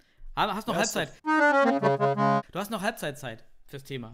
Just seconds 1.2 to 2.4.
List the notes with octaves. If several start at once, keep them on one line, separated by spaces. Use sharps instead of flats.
D#4
D4
C#4
C#3 A#3 C4
C#3 G3 A3
C#3 G#3
C#3 G#3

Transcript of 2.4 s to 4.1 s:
Du hast noch Halbzeitzeit fürs Thema.